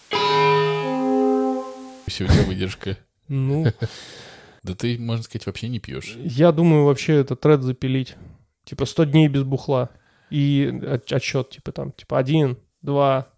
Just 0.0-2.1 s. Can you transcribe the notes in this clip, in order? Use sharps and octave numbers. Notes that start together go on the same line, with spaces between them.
G#4 B5
C4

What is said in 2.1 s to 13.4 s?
себе у тебя выдержка. Ну, Да ты, можно сказать, вообще не пьешь. Я думаю, вообще этот тред запилить. Типа 100 дней без бухла. И от- отсчет, типа там, типа один, два,